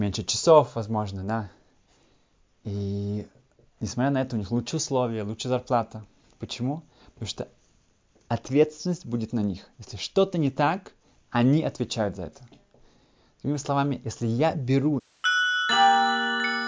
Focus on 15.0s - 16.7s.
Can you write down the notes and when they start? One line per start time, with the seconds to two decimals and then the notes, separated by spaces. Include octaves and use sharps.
15.24 E6 F#6
15.69 A#3 G4 A6 F#7
16.40 A6 C#7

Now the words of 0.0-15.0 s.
меньше часов, возможно, да. И несмотря на это, у них лучше условия, лучше зарплата. Почему? Потому что ответственность будет на них. Если что-то не так, они отвечают за это. Другими словами, если я беру